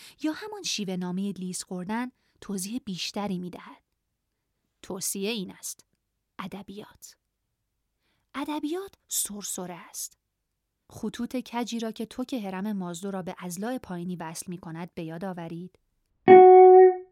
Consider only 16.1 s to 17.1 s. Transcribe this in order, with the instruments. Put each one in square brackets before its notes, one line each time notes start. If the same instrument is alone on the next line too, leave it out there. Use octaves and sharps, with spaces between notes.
[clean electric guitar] F#4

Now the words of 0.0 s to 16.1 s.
یا همان شیوه نامه لیز خوردن توضیح بیشتری می دهد. توصیه این است. ادبیات ادبیات سرسره است. خطوط کجی را که تو که حرم مازدو را به ازلاع پایینی وصل می کند به یاد آورید